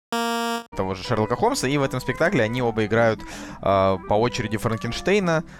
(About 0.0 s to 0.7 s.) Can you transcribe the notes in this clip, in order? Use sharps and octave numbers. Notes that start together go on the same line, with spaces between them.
A#3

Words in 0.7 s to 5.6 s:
того же Шерлока Холмса, и в этом спектакле они оба играют э, по очереди Франкенштейна,